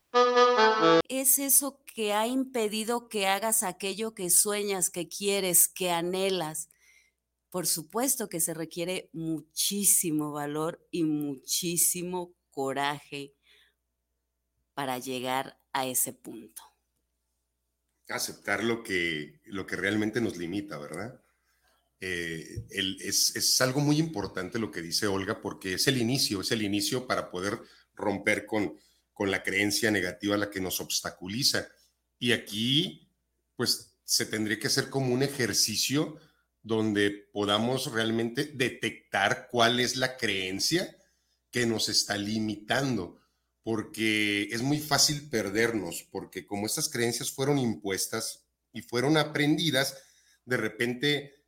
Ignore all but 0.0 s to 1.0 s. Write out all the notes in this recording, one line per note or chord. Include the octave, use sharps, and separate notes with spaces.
B3
B3
A3
E3